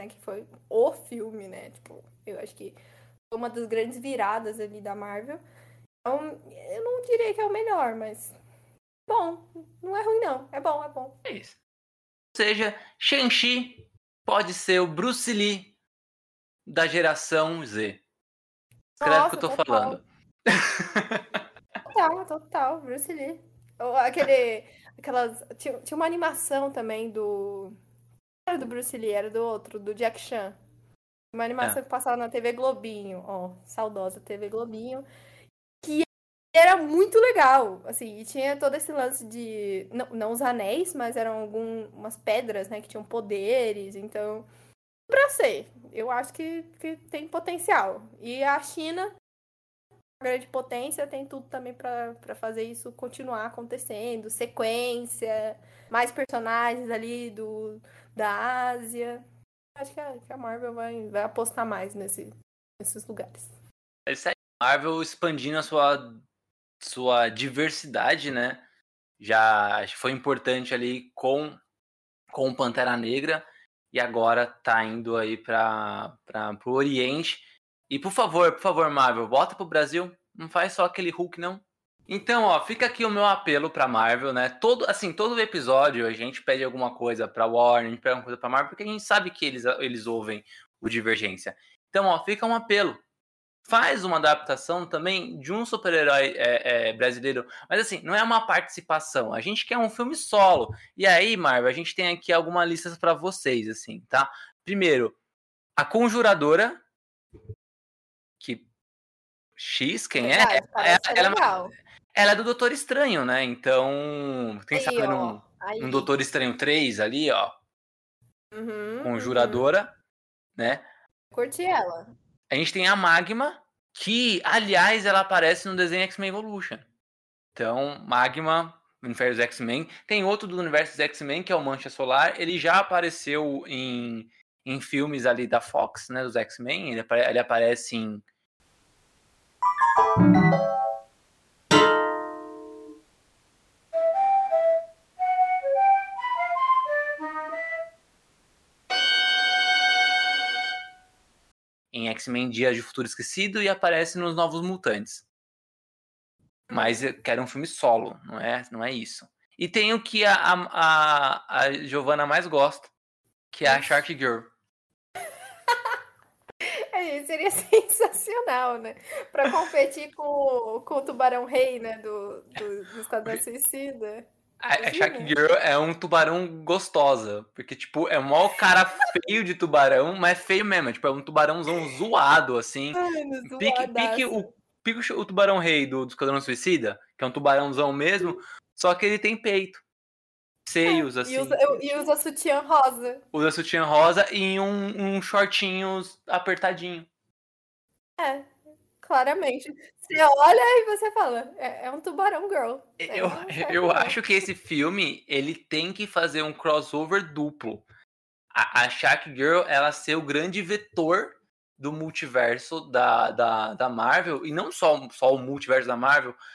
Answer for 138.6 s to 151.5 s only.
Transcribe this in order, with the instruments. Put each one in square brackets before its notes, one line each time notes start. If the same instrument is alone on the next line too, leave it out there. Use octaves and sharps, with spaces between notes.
[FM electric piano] B5 D6
A#5 C6 G#6 A6
A4 E5 G5 B5 D6
A#2 F3 F#3 D4 E4
D#3 E3 G3 E4 F#5 B6
C#5 E5 G5
[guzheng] D#4 F4 A4 B5
[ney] E5
G5
E5
[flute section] F#5
F#5
C#5
G5
B5
F5
C6
D5
D#4
E5
[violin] F#5 G6